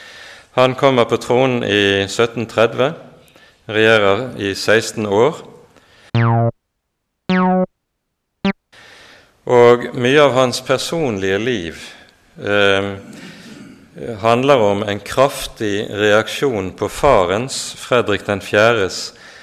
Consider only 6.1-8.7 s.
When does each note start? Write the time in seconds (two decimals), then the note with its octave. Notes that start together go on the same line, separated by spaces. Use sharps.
6.15 A#2
7.29 F#3
8.45 G3